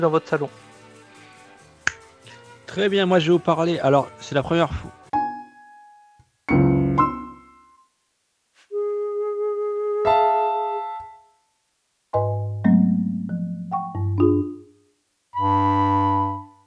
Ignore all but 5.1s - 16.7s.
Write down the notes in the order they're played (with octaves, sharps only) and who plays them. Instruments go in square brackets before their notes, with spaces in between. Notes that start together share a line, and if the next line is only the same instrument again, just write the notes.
[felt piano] G#5
F#1 C#2 C#7
C6 E6
[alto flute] G#4
[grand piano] E5 F5 A5
[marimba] G#2 B4 D#5 G#5 C6
F#3 G#3 A3 B3 C4
F3
F#5 G5 C#6
G2
D4 F4 G#4
[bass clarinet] G2 [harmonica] B5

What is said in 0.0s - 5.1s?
dans votre salon. Très bien, moi je vais vous parler. Alors, c'est la première fois.